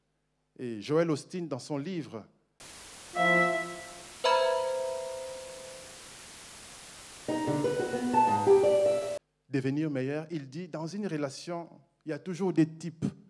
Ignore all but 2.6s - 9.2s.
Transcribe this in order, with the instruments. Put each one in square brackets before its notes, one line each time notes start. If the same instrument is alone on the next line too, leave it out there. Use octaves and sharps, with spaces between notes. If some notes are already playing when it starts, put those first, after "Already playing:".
[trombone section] F3 E4 F4 [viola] E5
[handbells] B4 C5 E5 A#5 B5 G#6
[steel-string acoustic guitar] D#4
D3
B4
F#4
B3
A5
G#2
G4
D5
E5